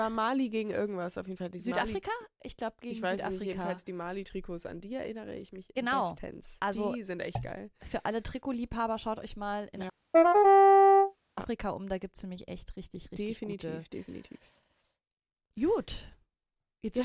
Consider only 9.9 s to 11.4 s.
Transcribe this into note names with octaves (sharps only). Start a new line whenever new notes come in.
E4
F4
G#4
G4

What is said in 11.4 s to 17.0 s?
Afrika um, da gibt es nämlich echt richtig, richtig definitiv, gute. definitiv. Gut. Jetzt Ja.